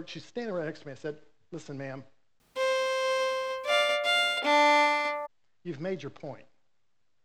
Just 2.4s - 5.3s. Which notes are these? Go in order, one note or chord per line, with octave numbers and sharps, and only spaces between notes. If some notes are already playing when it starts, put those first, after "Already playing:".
C5
D5 F5
F5
D4